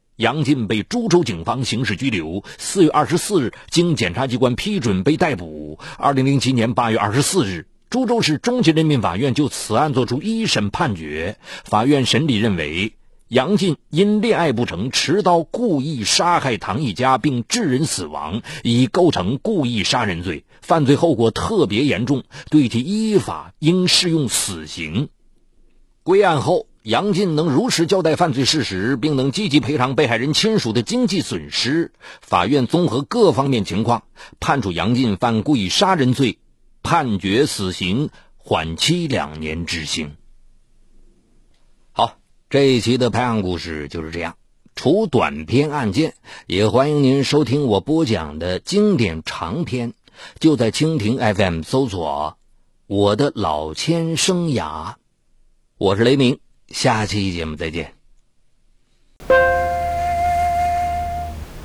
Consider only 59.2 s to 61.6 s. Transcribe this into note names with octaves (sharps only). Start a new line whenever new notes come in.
D#2 C5 F5